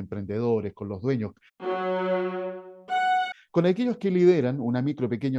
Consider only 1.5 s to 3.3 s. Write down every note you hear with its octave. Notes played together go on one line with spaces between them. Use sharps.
F#3
F#5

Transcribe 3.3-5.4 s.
con aquellos que lideran una micro, pequeña